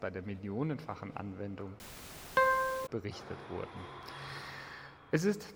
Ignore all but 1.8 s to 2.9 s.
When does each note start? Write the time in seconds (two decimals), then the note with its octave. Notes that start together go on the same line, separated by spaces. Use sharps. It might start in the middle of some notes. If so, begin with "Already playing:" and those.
2.37 C5